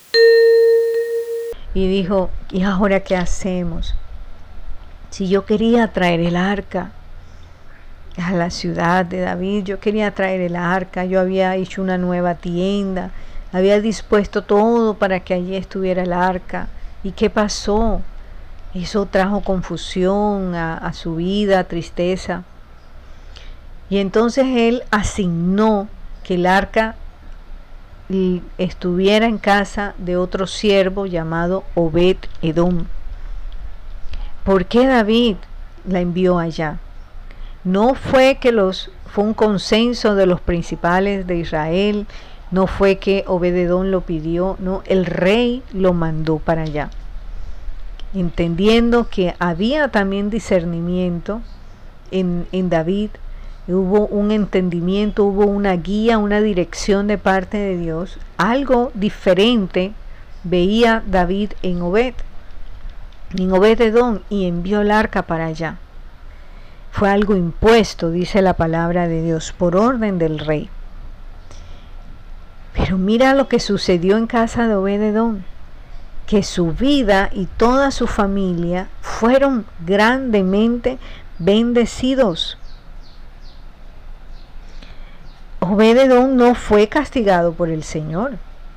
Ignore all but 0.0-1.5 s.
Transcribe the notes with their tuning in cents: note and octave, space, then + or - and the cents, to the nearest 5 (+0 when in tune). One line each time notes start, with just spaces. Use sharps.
A#4 -30
A#4 -5